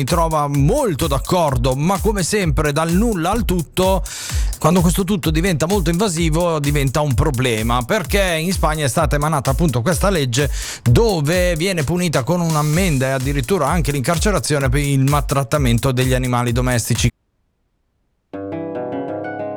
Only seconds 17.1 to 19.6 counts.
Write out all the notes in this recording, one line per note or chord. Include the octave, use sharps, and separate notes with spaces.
G2
E3
B2
C#3
G#2
F#5
G#3